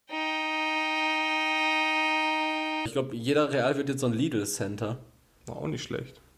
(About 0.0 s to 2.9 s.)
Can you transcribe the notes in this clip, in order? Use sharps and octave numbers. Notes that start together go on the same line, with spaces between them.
D#4 G5